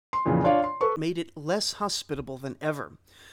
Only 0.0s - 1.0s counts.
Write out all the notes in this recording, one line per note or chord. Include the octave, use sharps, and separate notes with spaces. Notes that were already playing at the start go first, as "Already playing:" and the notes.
C6
F2 A#2 C#3 E3
D4 F4 C#5 D5 F5
C6
A4 B4 C#6